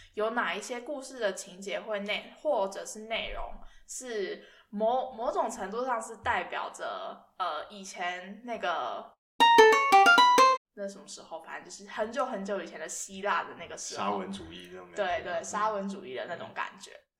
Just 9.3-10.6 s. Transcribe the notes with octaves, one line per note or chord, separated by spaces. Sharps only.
A#5
A4
C#5
G4
F5
B5
C5